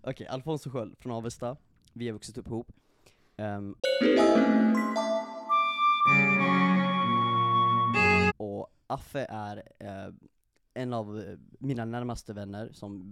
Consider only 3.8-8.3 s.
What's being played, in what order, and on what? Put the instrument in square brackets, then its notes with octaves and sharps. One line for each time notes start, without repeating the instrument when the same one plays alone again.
[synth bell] C5 C#5 F#6 C#7
A#3 C4 D#4 G4 A4 B4
E4 D#5 E5 G#5 D#6 E6
A3 C4 C#4
C6 B6
E5 A5 D6
[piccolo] D6
[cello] C#3 G3 [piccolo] D7
[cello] F#3 C#4 [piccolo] C#6
[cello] A#2
[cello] F#2 G#4 [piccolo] E7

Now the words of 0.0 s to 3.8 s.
Okej, Alfonso Sköld från Avesta, vi har vuxit upp ihop Ehm,